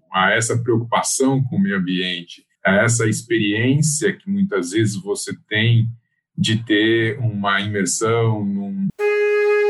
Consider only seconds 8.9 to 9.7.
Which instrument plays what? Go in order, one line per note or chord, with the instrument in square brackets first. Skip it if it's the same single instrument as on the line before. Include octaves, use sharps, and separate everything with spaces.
[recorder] G#4